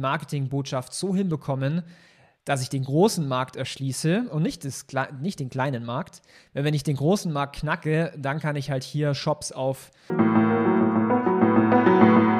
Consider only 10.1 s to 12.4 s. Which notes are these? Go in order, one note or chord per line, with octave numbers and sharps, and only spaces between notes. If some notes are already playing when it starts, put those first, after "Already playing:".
Already playing: E3 F#3 A#3
A2
A2
A#3
F#3
A2
A2
B3
F#3
A2
A2
B3
F#3
A2
A2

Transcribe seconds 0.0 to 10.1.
Marketingbotschaft so hinbekommen, dass ich den großen Markt erschließe und nicht, das, nicht den kleinen Markt. Weil wenn ich den großen Markt knacke, dann kann ich halt hier Shops auf